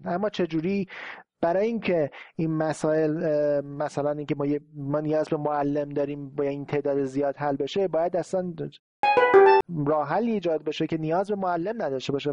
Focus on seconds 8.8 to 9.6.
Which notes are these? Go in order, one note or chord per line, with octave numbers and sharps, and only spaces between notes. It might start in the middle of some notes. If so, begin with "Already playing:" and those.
G#5
B4
G4
A5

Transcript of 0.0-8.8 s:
اما چجوری برای اینکه این مسائل مثلا اینکه ما, ما نیاز به معلم داریم با این تعداد زیاد حل بشه باید اصلا